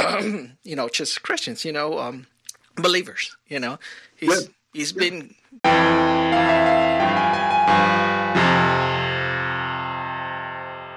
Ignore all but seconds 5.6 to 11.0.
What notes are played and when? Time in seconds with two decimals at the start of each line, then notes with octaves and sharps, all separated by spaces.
5.64 F2 E3 G5
6.32 F2 E3 F5
6.49 E5
6.66 F5
7.00 G2 F3 G5
7.17 G#5
7.33 G#5
7.51 G#5
7.67 G2 F3
8.35 F2 C3 F3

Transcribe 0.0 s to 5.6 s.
you know, just Christians, you know, um, believers. You know, he's Yeah. He's been